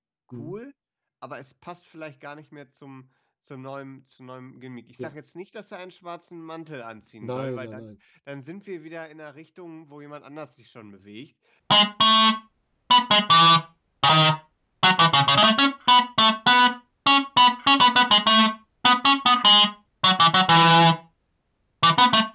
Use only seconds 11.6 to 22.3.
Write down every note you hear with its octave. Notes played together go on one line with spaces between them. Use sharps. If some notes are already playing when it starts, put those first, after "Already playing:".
G#3
A3
B3
G#3
E3
C#3
D#3
F#3
E3
C#3
C#3
G#3
A3
C#4
B3
A3
B3
C#4
B3
C#4
B3
B3
G#3
A3
B3
C#4
B3
G#3
F#3
E3
F#3
E3
E3
B3
A3